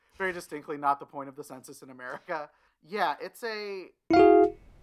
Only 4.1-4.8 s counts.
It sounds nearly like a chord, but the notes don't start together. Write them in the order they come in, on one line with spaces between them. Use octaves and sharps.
E4 F5 F#4 G#4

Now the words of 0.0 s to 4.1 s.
very distinctly not the point of the census in America. Yeah, it's a